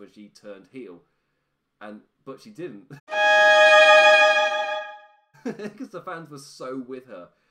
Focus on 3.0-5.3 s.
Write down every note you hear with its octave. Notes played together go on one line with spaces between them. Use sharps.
D#5 G#5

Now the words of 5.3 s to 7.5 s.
because the fans were so with her.